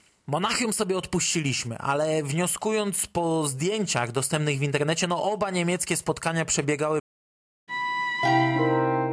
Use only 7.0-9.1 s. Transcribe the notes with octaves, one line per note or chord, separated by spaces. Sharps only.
B5
C3 E4 F5 G5 A#5
C4 D#4 A#4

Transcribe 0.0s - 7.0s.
Monachium sobie odpuściliśmy, ale wnioskując po zdjęciach dostępnych w internecie, no oba niemieckie spotkania przebiegały